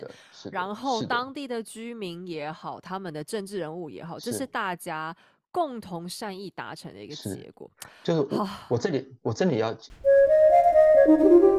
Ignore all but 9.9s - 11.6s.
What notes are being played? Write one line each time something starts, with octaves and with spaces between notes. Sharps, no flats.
C#5
D#5
F5
F5
D#5
C#5
D#4
D#4
G4
F4
G4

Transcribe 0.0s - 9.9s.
是的，是的。然后当地的居民也好，他们的政治人物也好，这是大家共同善意达成的一个结果。就是我我这里我真的要